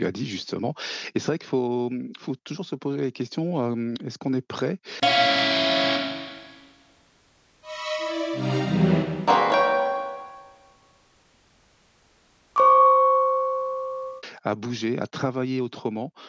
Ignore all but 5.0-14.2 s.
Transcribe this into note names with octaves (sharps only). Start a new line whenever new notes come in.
C#4 E4 F5
D#5 B5 C#6 E6
E4 D5
C3 G3 D#4 F5 A#5
E2 D#3 E3 F#3 G3
A#3 C4 F#4 G#4 B4
B4 C#5 G5
C5 C#6 D6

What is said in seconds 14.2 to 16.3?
à bouger, à travailler autrement,